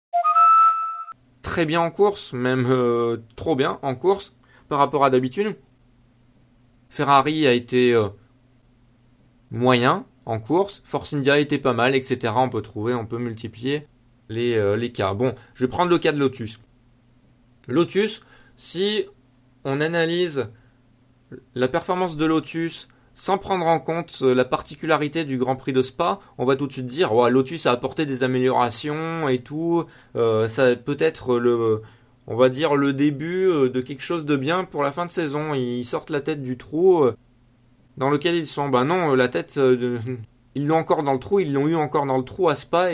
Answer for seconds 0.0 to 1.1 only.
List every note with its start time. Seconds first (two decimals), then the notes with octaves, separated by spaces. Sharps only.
0.13 F5
0.24 D#6
0.34 E6